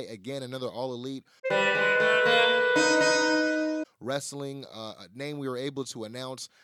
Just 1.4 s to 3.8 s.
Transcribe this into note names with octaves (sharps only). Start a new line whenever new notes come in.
C5
G3 B4
G#3
A3
A#3
D#4
D#4